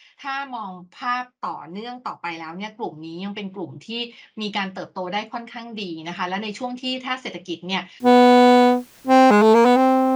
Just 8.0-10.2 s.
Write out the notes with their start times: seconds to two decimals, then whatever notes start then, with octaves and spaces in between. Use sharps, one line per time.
8.03 B3
9.07 C4
9.31 G#3
9.42 A3
9.54 A#3
9.65 B3
9.77 C4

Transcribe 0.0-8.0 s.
ถ้ามองภาพต่อเนื่องต่อไปแล้วเนี่ยกลุ่มนี้ยังเป็นกลุ่มที่มีการเติบโตได้ค่อนข้างดีนะคะ และในช่วงที่ถ้าเศรษฐกิจเนี่ย